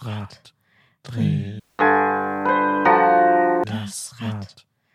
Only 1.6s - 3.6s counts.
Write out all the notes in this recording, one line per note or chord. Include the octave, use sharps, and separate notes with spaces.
G2 D3 G#5
B4 C5
D3 F3 F#4 A#5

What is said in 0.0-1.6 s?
Rad. Dreh